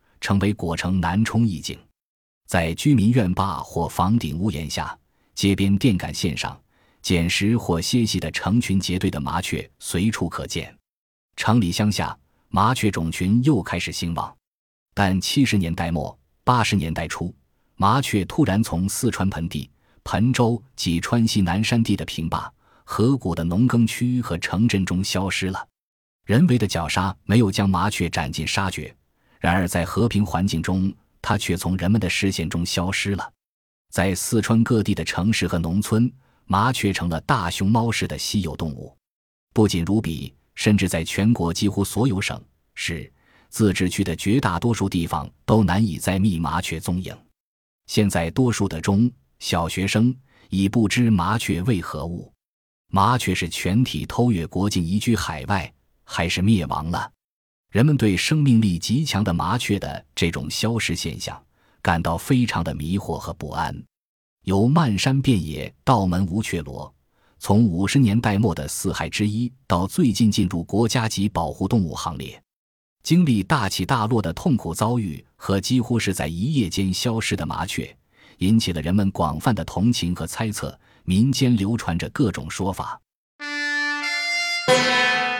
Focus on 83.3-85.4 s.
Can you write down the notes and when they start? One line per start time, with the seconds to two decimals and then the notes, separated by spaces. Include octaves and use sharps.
83.41 D4
84.02 F5
84.68 A3 B3